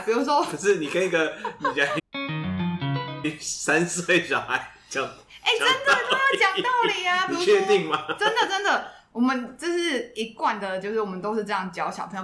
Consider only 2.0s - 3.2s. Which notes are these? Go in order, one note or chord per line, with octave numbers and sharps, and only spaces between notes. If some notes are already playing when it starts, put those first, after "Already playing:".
C#4
D#3
F#2
F3
C#3
B4
D#4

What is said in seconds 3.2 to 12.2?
三岁小孩讲，哎、欸，真的都要讲道理啊！你确定吗？真的真的。我们这是一贯的，就是我们都是这样教小朋友。